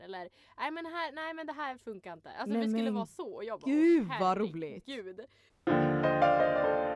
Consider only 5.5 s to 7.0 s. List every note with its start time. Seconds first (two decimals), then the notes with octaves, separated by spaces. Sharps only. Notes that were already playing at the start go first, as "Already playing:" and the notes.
5.67 D#2 D3 F3
6.03 C5 D#5
6.22 D5 F5
6.39 C5 D#5
6.56 D5
6.64 A4 C5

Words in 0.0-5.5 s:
Eller nej men, här, nej men det här funkar inte. Alltså Nej, vi skulle men vara så. Och jag bara, gud, "Åh, vad roligt." herregud."